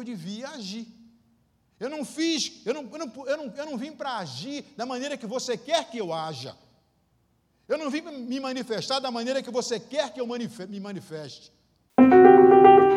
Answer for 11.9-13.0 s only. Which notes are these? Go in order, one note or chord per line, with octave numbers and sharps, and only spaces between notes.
C4
F#4
G4
F#4
G4
G4
G4